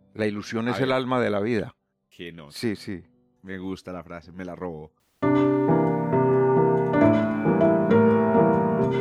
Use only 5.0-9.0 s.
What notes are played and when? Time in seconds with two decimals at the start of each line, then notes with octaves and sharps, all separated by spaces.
5.22 C3 D4
5.68 E3 A#3
6.13 C3
6.56 E3 A#3
6.93 D4
7.01 A2 E4
7.45 E3 G3 A#3
7.61 E4
7.90 A2 A#4
8.34 E3 G3 A#3
8.79 C3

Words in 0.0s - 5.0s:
La ilusión A es ver. el alma de la vida. Que no. Sí, sí, Me gusta la frase, me la robo.